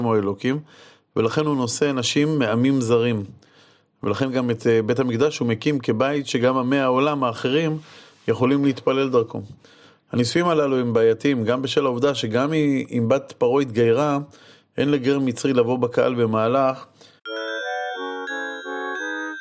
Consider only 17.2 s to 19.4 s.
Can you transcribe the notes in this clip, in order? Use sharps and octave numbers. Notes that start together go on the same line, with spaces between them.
E4 A4 C#5 F6
F#6
G6
B4 D5 F#5
C#4 F#4 A#4
C#4 E4 A4 C5 G#6
C#4 F#4 A4 C5
D#4 G#4 B4 G6